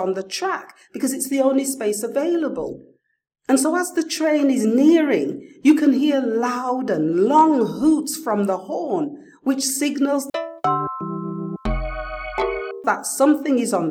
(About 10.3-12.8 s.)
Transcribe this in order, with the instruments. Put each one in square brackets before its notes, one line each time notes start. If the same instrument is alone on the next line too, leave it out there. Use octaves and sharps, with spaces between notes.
[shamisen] E4 D5 E5
[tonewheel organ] D3 G4 [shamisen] F#5 [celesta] C6 E6
[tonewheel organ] E3 G3
[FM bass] F1 [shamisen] D#3 [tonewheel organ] D#5 F#5 C#6
[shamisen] F#4 E5 A5 [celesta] G4 A#4